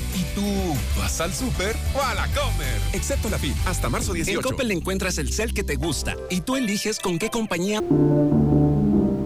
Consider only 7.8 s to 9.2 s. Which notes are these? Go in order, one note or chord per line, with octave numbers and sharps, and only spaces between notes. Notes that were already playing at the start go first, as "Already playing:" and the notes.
Already playing: F4
D3
D4
D2
D3
G#3
C2